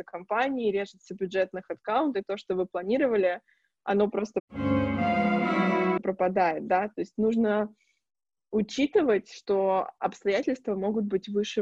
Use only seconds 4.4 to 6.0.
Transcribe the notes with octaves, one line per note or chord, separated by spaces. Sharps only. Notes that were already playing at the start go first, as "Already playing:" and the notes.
D2 G2 C#4 C5
F3 G#3 B3 F5
F#3 G3 E4 F#4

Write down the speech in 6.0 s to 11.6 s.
пропадает, да, то есть нужно учитывать, что обстоятельства могут быть выше